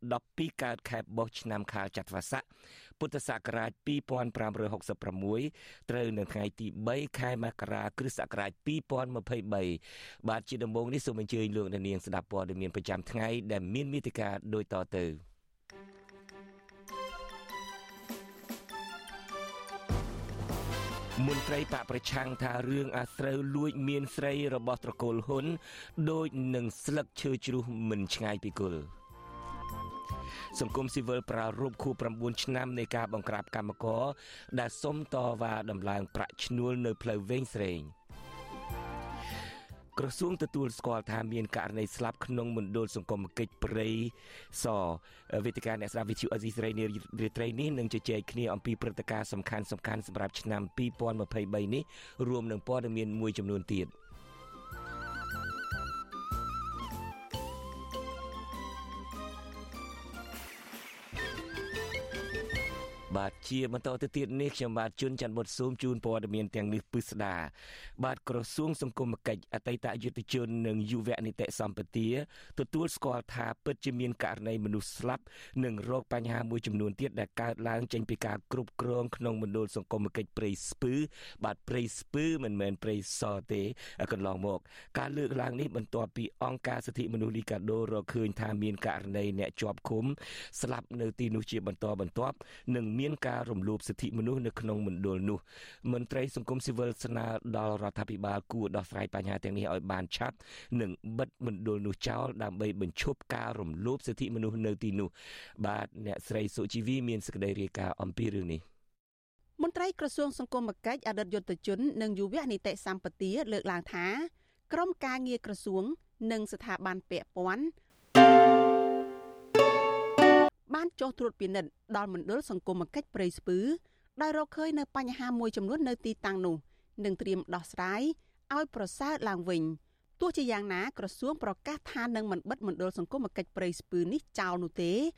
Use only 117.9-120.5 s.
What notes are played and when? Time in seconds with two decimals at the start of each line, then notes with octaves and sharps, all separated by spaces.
118.15 C4 G4 A4 F5
119.55 A4 C#5
120.18 D4 F#4